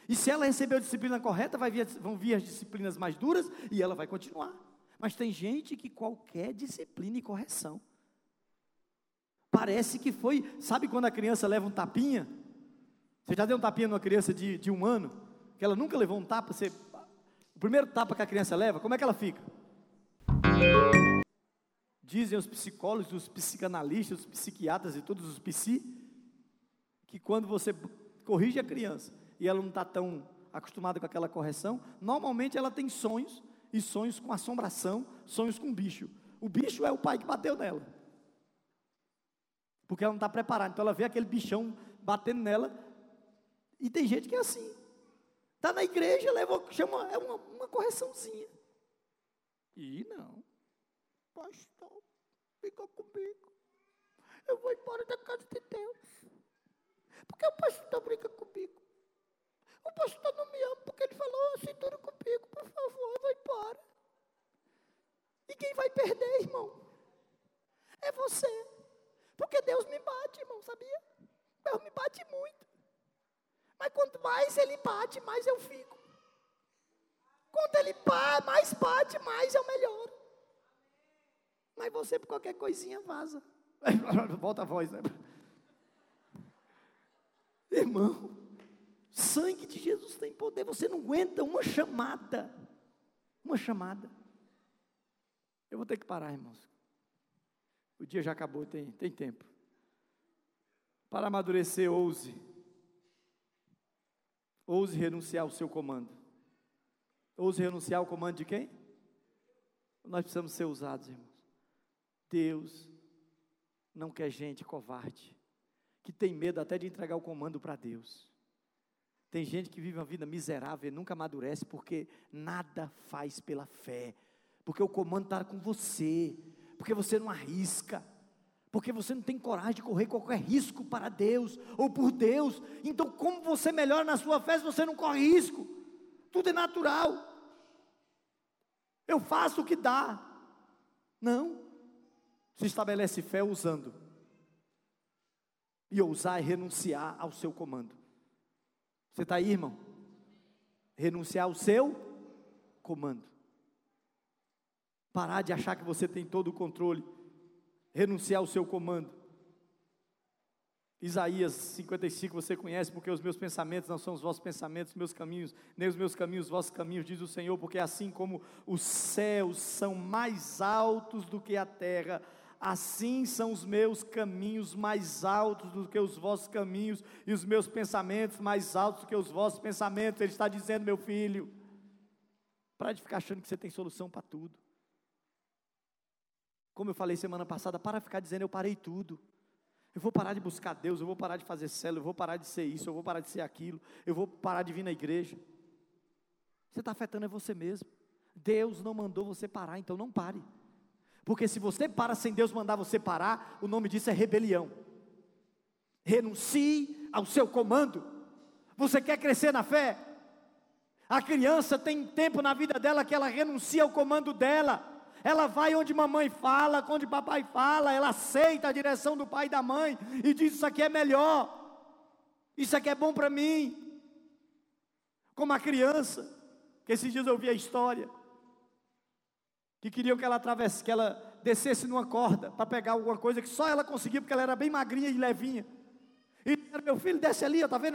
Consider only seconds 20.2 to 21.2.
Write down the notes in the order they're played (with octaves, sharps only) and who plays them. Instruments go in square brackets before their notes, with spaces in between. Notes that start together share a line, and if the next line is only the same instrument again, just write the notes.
[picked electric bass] F1 C#2
[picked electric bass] C2 F3 [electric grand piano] G2
[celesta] C5 D#7 G7
[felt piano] G#4 A4 C#5 [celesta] C#6
[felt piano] G1 [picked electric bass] D3 F#3 [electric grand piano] A#6 D7
[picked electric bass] G2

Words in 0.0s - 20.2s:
E se ela recebeu a disciplina correta, vir, vão vir as disciplinas mais duras e ela vai continuar. Mas tem gente que qualquer disciplina e correção. Parece que foi, sabe quando a criança leva um tapinha? Você já deu um tapinha numa criança de, de um ano? que ela nunca levou um tapa, você, o primeiro tapa que a criança leva, como é que ela fica?